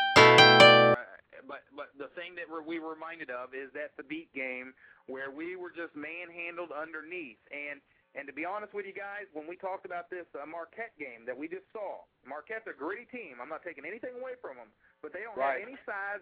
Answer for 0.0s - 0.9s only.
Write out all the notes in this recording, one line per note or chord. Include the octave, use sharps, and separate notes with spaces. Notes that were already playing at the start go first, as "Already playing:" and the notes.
Already playing: G5
B2 A3 E4 F5
G5
D5